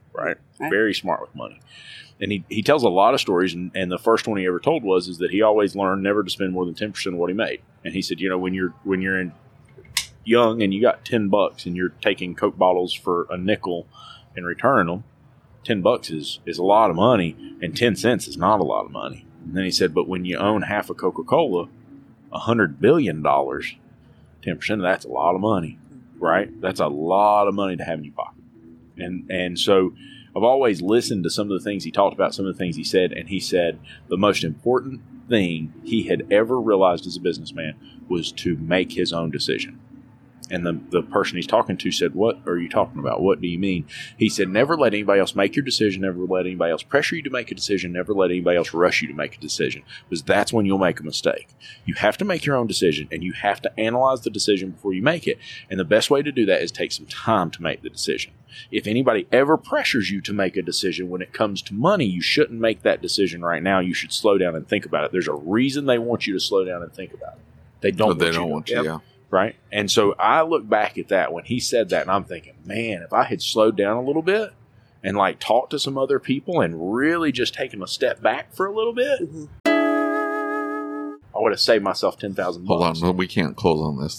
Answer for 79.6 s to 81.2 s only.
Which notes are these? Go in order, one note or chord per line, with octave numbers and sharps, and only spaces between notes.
D4 E4 G#4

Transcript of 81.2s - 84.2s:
I would have saved myself ten thousand Hold on, no, we can't close on this